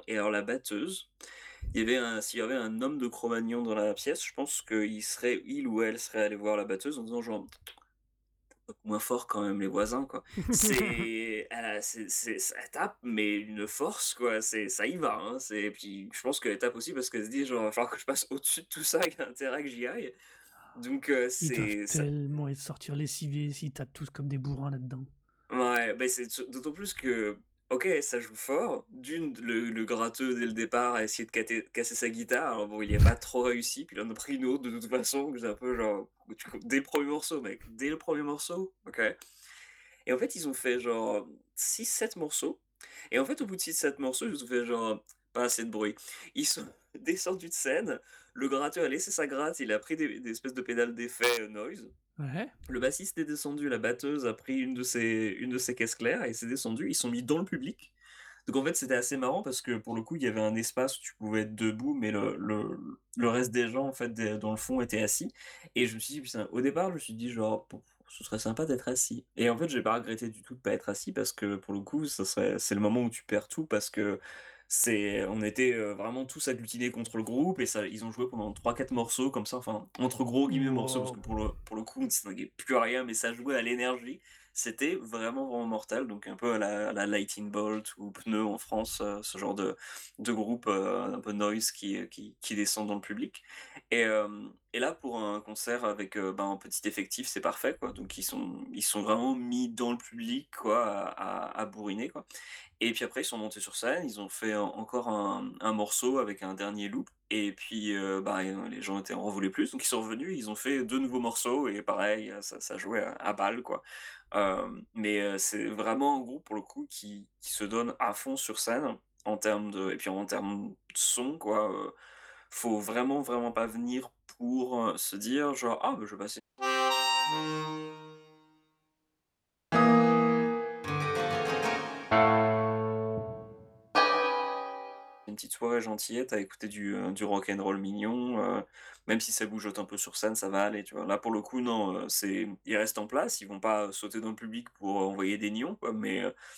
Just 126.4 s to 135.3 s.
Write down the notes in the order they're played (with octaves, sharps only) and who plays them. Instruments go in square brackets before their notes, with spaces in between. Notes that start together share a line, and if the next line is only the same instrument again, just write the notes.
[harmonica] C4 G4
A#5
D#3
[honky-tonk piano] E3 A#3 D#6
[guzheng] G2 D3
G4 D#5 F#5
F3 A#3 F#4 A4
E3 C#4 G#4
F3 C4 C#4 D#4
A3 A#3 C#4 D#4 F#4 A#4
[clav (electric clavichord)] A2 A3 E4 A4 F5 F#5
[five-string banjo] C#4 G4 B4 D#5 G#5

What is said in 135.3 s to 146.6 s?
une petite soirée gentillette à écouter du, heu, du rock and roll mignon, heu, même si ça bougeote un peu sur scène, ça va aller», tu vois? Là, pour le coup, non, c'est ils restent en place, ils vont pas sauter dans le public pour envoyer des nions, quoi, mais